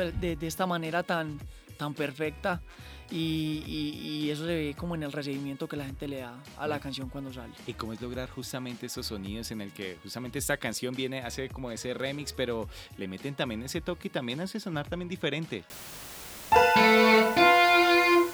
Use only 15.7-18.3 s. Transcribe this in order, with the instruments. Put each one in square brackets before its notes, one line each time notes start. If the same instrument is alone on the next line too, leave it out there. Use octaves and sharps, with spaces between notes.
[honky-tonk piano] B4 F5 A5
[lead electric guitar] A3
F4